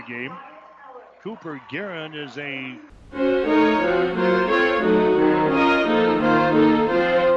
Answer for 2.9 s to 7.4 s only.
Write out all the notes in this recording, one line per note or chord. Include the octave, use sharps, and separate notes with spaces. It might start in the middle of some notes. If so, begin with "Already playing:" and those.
C#4 F#4 C5
A3 D#4 A#4 C#5
F3 C4 F#4
F#3 A#3 F4 C5
C4 F4 A4 C#5
F#3 A3 D#4 F#4
D#3 F#3 C4
C#4 F4 A#4 D#5
F3 A#3 D#4 A4
D#3 A#3 F4 C5
A#3 D#4 A4
F3 C4 F4 C5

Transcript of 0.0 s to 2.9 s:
game. Cooper Guerin is a